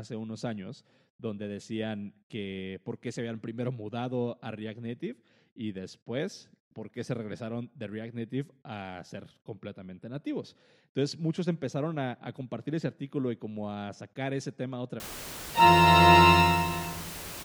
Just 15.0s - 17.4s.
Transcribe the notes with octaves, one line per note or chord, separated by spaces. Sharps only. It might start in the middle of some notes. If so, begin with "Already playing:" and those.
F2 E3 F4 A#5 E6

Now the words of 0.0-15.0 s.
hace unos años, donde decían que por qué se habían primero mudado a React Native y después por qué se regresaron de React Native a ser completamente nativos. Entonces muchos empezaron a, a, compartir ese artículo y como a sacar ese tema otra